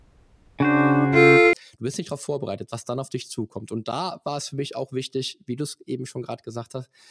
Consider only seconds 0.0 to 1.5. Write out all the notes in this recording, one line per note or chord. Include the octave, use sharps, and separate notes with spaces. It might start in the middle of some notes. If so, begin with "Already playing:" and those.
C#3 D4 F#4 C5
F4 A4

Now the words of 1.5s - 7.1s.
Du bist nicht darauf vorbereitet, was dann auf dich zukommt. Und da war es für mich auch wichtig, wie du es eben schon gerade gesagt hast,